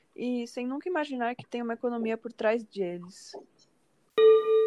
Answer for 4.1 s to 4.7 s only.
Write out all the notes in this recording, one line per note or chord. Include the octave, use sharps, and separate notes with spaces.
A4